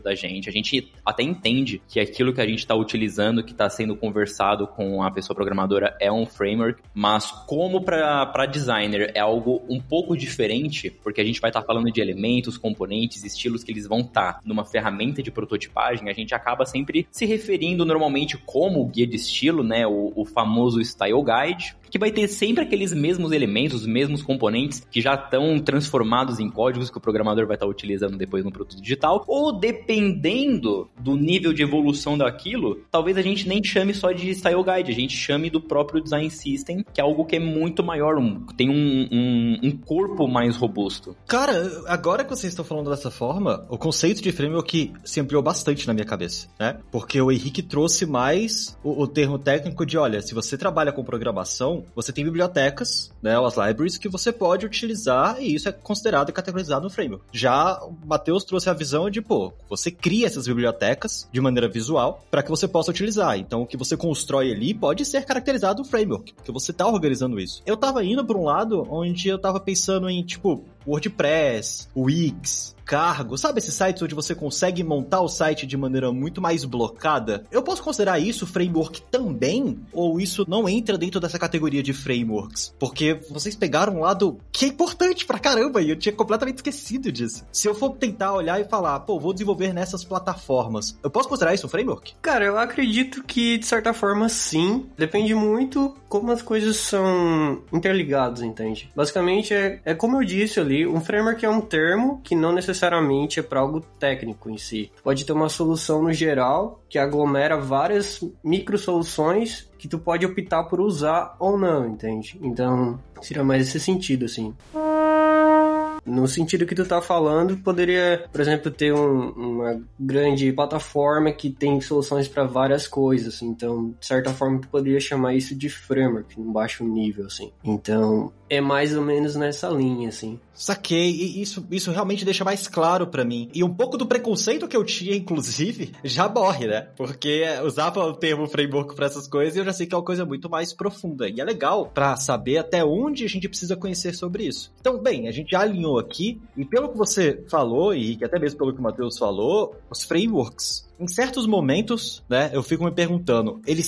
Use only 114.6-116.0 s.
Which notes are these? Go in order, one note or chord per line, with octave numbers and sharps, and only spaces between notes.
D#4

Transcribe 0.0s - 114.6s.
da gente. A gente até entende que aquilo que a gente está utilizando, que está sendo conversado com a pessoa programadora é um framework, mas como para designer é algo um pouco diferente, porque a gente vai estar tá falando de elementos, componentes, estilos que eles vão estar tá numa ferramenta de prototipagem, a gente acaba sempre se referindo normalmente como guia de estilo, né, o, o famoso style guide, que vai ter sempre aqueles mesmos elementos, os mesmos componentes que já estão transformados em códigos que o programador vai estar utilizando depois no produto digital, ou dependendo do nível de evolução daquilo, talvez a gente nem chame só de style guide, a gente chame do próprio design system, que é algo que é muito maior, um, tem um, um, um corpo mais robusto. Cara, agora que vocês estão falando dessa forma, o conceito de framework se ampliou bastante na minha cabeça, né? Porque o Henrique trouxe mais o, o termo técnico de, olha, se você trabalha com programação, você tem bibliotecas, né, as libraries, que você pode utilizar e isso é considerado e categorizado no framework. Já o Matheus trouxe a visão de, pô, você cria essas bibliotecas de maneira visual para que você possa utilizar. Então, o que você constrói ali pode ser caracterizado no framework, porque você tá organizando isso. Eu tava indo para um lado onde eu tava pensando em, tipo, WordPress, Wix, Cargo, sabe esses sites onde você consegue montar o site de maneira muito mais blocada? Eu posso considerar isso framework também? Ou isso não entra dentro dessa categoria de frameworks? Porque vocês pegaram um lado que é importante pra caramba e eu tinha completamente esquecido disso. Se eu for tentar olhar e falar, pô, vou desenvolver nessas plataformas, eu posso considerar isso um framework? Cara, eu acredito que de certa forma sim. Depende muito como as coisas são interligadas, entende? Basicamente é, é como eu disse ali Um framework é um termo que não necessariamente é para algo técnico em si. Pode ter uma solução no geral que aglomera várias micro soluções que tu pode optar por usar ou não, entende? Então, seria mais esse sentido, assim.